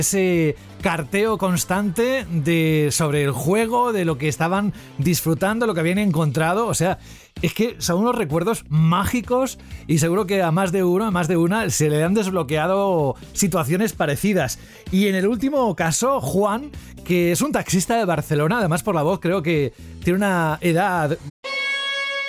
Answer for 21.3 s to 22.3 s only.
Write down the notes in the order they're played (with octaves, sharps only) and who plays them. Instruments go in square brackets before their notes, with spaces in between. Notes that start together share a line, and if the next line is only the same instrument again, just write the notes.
[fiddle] C#5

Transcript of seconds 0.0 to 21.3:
ese carteo constante de sobre el juego, de lo que estaban disfrutando, lo que habían encontrado, o sea, es que son unos recuerdos mágicos y seguro que a más de uno, a más de una, se le han desbloqueado situaciones parecidas. Y en el último caso, Juan, que es un taxista de Barcelona, además por la voz creo que tiene una edad